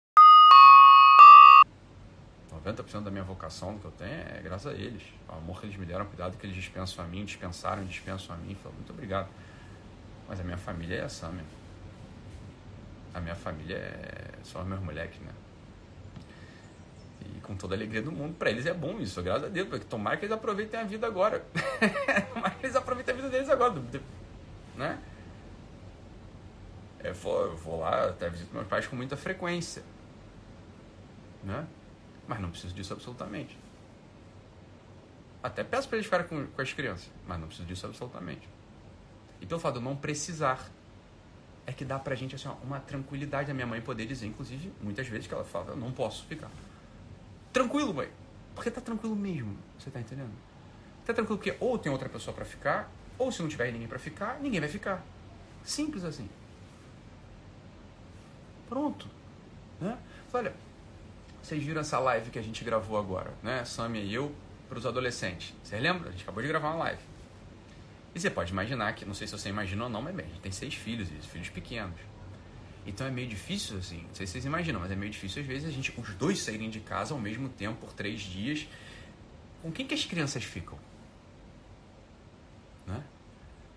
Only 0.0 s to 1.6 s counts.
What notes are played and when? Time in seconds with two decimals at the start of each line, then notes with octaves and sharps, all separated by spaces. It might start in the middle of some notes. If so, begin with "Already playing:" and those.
0.17 D#6
0.51 C#6
1.19 D6